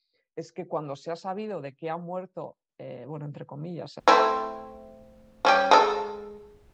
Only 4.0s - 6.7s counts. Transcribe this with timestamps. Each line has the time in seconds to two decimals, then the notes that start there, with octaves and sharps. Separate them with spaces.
4.08 A3 C4 E4
5.45 G3 C#4 G4
5.71 G#3 A4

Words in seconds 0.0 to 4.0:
es que cuando se ha sabido de que ha muerto eh, bueno, entre comillas, se